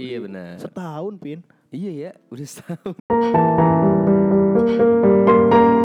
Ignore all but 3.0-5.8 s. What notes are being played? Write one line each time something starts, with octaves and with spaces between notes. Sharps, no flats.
A#3 A#5
E3 A5
E3 A#5
G3
G3
G3
A#3
A#3
G3
A#3 C6
A#3 A#5